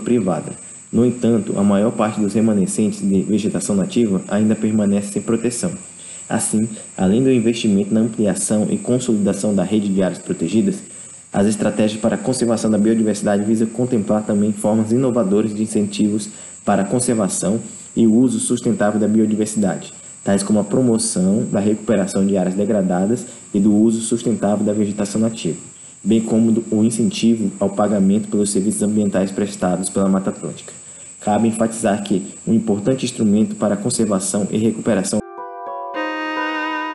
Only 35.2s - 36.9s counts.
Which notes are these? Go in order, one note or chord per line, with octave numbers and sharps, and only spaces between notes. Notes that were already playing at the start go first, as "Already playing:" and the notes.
Already playing: F4 G4
B4
C#5
D#4 C5
B4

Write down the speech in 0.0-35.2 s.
privada. No entanto, a maior parte dos remanescentes de vegetação nativa ainda permanece sem proteção. Assim, além do investimento na ampliação e consolidação da rede de áreas protegidas, as estratégias para a conservação da biodiversidade visam contemplar também formas inovadoras de incentivos para a conservação e o uso sustentável da biodiversidade, tais como a promoção da recuperação de áreas degradadas e do uso sustentável da vegetação nativa, bem como o incentivo ao pagamento pelos serviços ambientais prestados pela Mata Atlântica. Cabe enfatizar que um importante instrumento para a conservação e recuperação